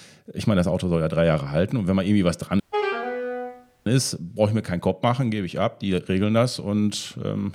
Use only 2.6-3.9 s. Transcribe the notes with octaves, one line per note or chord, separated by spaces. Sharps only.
G#4
G4
A#3
B3